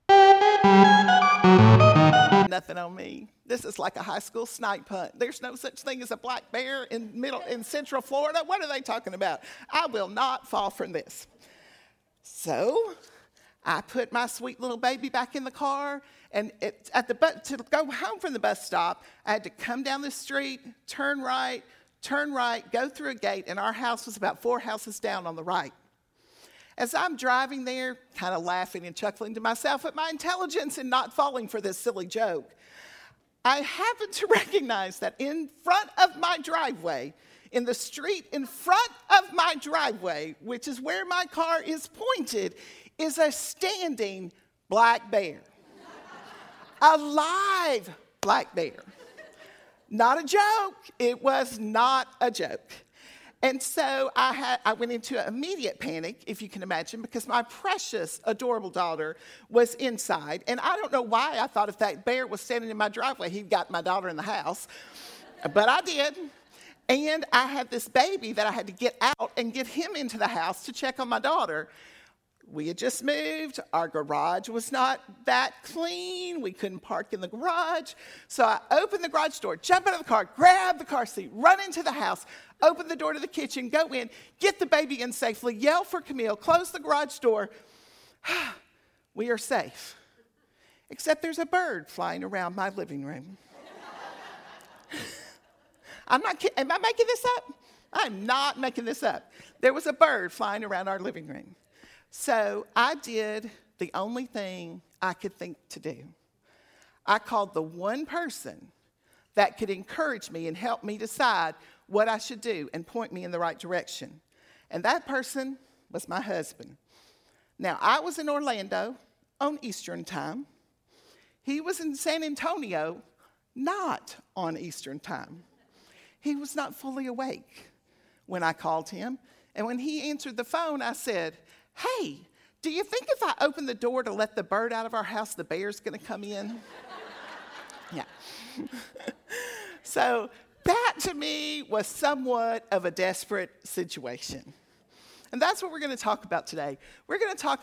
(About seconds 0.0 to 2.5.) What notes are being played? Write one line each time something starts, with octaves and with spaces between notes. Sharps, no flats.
G4
G#4
G3
G#5
F#5
D6
F#3
A2
D#5
D#3
F#5
G3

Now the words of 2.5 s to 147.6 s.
nothing on me. This is like a high school snipe hunt. There's no such thing as a black bear in middle in central Florida. What are they talking about? I will not fall from this. So I put my sweet little baby back in the car, and it, at the to go home from the bus stop, I had to come down the street, turn right, turn right, go through a gate, and our house was about four houses down on the right. As I'm driving there, kind of laughing and chuckling to myself at my intelligence and not falling for this silly joke, I happen to recognize that in front of my driveway, in the street in front of my driveway, which is where my car is pointed, is a standing black bear. A live black bear. Not a joke. It was not a joke. And so I, had, I went into immediate panic, if you can imagine, because my precious, adorable daughter was inside. And I don't know why I thought if that bear was standing in my driveway, he'd got my daughter in the house. But I did. And I had this baby that I had to get out and get him into the house to check on my daughter. We had just moved. Our garage was not that clean. We couldn't park in the garage. So I opened the garage door, jump out of the car, grab the car seat, run into the house, open the door to the kitchen, go in, get the baby in safely, yell for Camille, close the garage door. we are safe. Except there's a bird flying around my living room. I'm not kidding. Am I making this up? I'm not making this up. There was a bird flying around our living room. So I did the only thing I could think to do. I called the one person that could encourage me and help me decide what I should do and point me in the right direction. And that person was my husband. Now, I was in Orlando on Eastern time. He was in San Antonio, not on Eastern time. He was not fully awake. when I called him. And when he answered the phone, I said, Hey, do you think if I open the door to let the bird out of our house, the bear's gonna come in? yeah. so that to me was somewhat of a desperate situation. And that's what we're going to talk about today. We're going to talk